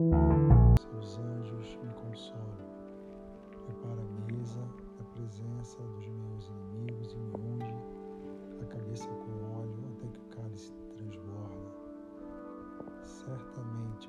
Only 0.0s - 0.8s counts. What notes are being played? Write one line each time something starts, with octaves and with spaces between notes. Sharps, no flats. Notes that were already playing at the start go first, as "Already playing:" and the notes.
Already playing: E3
D2
D3
A#1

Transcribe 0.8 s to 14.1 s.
seus anjos me consolam prepara a mesa na presença dos meus inimigos e me unge a cabeça com óleo até que o cálice transborda. Certamente